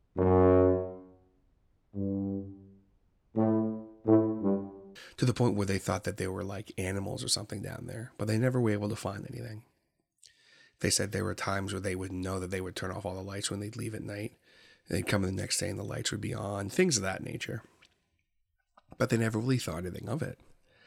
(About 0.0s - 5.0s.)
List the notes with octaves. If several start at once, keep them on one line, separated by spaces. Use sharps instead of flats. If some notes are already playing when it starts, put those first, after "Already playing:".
F#2
G2
A2
A2
G2